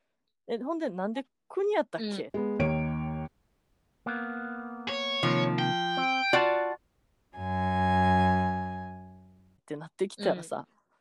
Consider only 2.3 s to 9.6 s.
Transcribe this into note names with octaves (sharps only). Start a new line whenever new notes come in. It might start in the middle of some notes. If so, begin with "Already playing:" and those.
G#3 B3
D#2 D#3 A#3 C#5 D7
A#3 B3
C#5
C3 D#3 F3 A#3
G5
C4
F4 F#4 D5 F#5 A5
F#2 G#5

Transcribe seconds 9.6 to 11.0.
ってなってきたらさ、